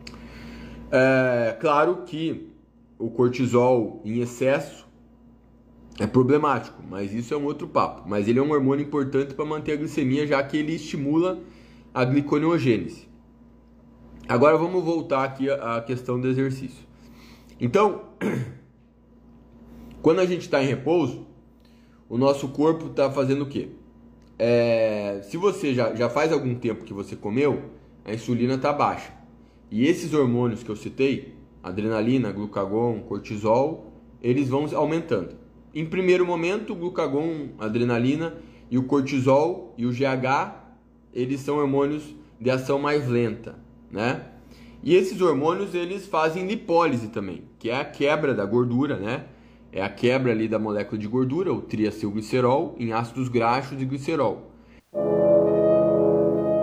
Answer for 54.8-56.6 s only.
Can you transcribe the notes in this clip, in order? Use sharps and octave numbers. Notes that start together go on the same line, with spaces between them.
F2 C#3 E3 G#3 D5
D#5
D5
D#5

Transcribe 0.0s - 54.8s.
É, claro que o cortisol em excesso é problemático, mas isso é um outro papo. Mas ele é um hormônio importante para manter a glicemia, já que ele estimula a gliconeogênese. Agora vamos voltar aqui à questão do exercício. Então, quando a gente está em repouso, o nosso corpo está fazendo o quê? É, se você já, já faz algum tempo que você comeu, a insulina está baixa. E esses hormônios que eu citei, adrenalina, glucagon, cortisol, eles vão aumentando. Em primeiro momento, o glucagon, adrenalina e o cortisol e o GH, eles são hormônios de ação mais lenta, né? E esses hormônios eles fazem lipólise também, que é a quebra da gordura, né? é a quebra ali da molécula de gordura, o triacilglicerol, em ácidos graxos e glicerol.